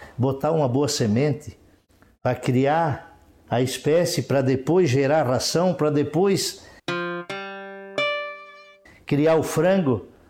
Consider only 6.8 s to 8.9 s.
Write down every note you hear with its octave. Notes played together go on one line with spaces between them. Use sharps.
F3
G3
D5